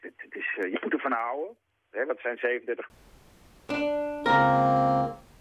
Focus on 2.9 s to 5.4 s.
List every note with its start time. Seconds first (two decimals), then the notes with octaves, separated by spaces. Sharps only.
3.70 D4
4.26 C#2 A#3 C4 A#4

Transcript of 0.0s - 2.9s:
het, het is, eh, je moet ervan houden. Hè, want het zijn 37